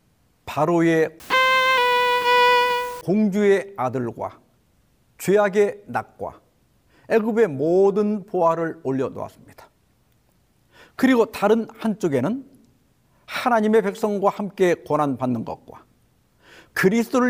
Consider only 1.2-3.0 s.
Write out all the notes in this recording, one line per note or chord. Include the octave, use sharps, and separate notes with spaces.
C5
B4
B4